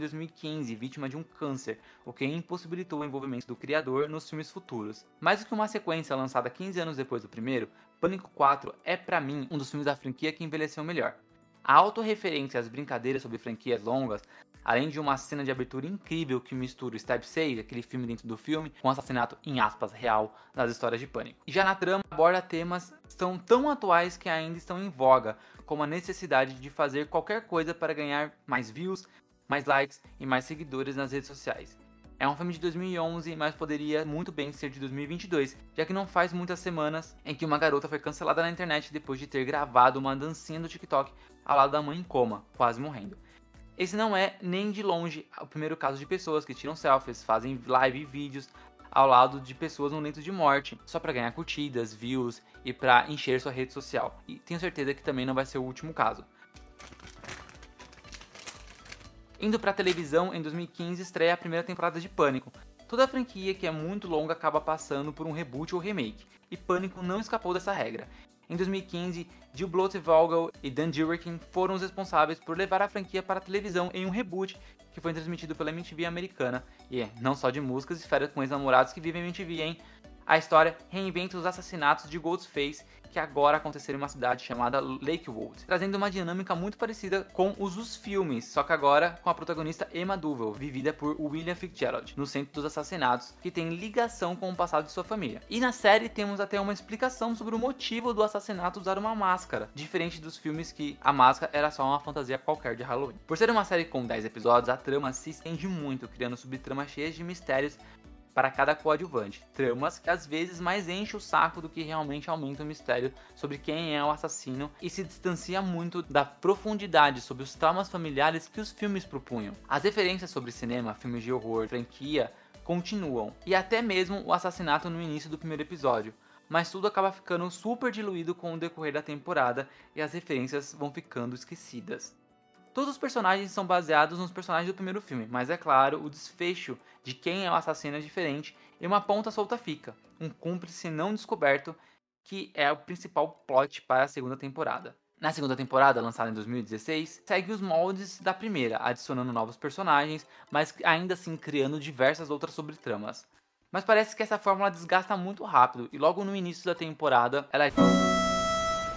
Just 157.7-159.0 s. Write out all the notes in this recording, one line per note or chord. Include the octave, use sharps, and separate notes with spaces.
F#3 B3 C#4 E5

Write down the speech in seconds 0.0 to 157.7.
2015, vítima de um câncer, o que impossibilitou o envolvimento do criador nos filmes futuros. Mais do que uma sequência lançada 15 anos depois do primeiro, Pânico 4 é para mim um dos filmes da franquia que envelheceu melhor. A autorreferência às brincadeiras sobre franquias longas, além de uma cena de abertura incrível que mistura o Step 6, aquele filme dentro do filme, com o assassinato em aspas real das histórias de pânico. E já na trama aborda temas que são tão atuais que ainda estão em voga, como a necessidade de fazer qualquer coisa para ganhar mais views, mais likes e mais seguidores nas redes sociais. É um filme de 2011, mas poderia muito bem ser de 2022, já que não faz muitas semanas em que uma garota foi cancelada na internet depois de ter gravado uma dancinha do TikTok ao lado da mãe em coma, quase morrendo. Esse não é nem de longe o primeiro caso de pessoas que tiram selfies, fazem live e vídeos ao lado de pessoas no leito de morte, só para ganhar curtidas, views e para encher sua rede social. E tenho certeza que também não vai ser o último caso. Indo para televisão, em 2015 estreia a primeira temporada de Pânico. Toda a franquia que é muito longa acaba passando por um reboot ou remake, e Pânico não escapou dessa regra. Em 2015, Jill Blote Vogel e Dan Durikin foram os responsáveis por levar a franquia para a televisão em um reboot que foi transmitido pela MTV americana, e é, não só de músicas e férias com ex-namorados que vivem em MTV, hein? A história reinventa os assassinatos de Ghostface que agora aconteceram em uma cidade chamada Lakewood, trazendo uma dinâmica muito parecida com os dos filmes, só que agora com a protagonista Emma Duvel, vivida por William Fitzgerald, no centro dos assassinatos, que tem ligação com o passado de sua família. E na série temos até uma explicação sobre o motivo do assassinato usar uma máscara, diferente dos filmes que a máscara era só uma fantasia qualquer de Halloween. Por ser uma série com 10 episódios, a trama se estende muito, criando subtramas cheias de mistérios para cada coadjuvante. Tramas que às vezes mais enchem o saco do que realmente aumentam o mistério sobre quem é o assassino e se distancia muito da profundidade sobre os traumas familiares que os filmes propunham. As referências sobre cinema, filmes de horror, franquia continuam, e até mesmo o assassinato no início do primeiro episódio. Mas tudo acaba ficando super diluído com o decorrer da temporada e as referências vão ficando esquecidas. Todos os personagens são baseados nos personagens do primeiro filme, mas é claro, o desfecho de quem é o assassino é diferente e uma ponta solta fica, um cúmplice não descoberto, que é o principal plot para a segunda temporada. Na segunda temporada, lançada em 2016, segue os moldes da primeira, adicionando novos personagens, mas ainda assim criando diversas outras sobretramas. Mas parece que essa fórmula desgasta muito rápido e logo no início da temporada ela